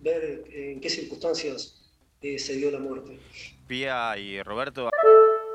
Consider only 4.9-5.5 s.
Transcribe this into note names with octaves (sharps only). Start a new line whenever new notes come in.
D5
E5
A4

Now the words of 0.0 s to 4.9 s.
ver en qué circunstancias se dio la muerte. Pía y Roberto,